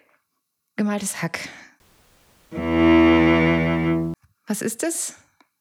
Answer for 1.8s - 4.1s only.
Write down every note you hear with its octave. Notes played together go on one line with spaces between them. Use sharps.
E2 E3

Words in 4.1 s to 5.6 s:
Was ist das?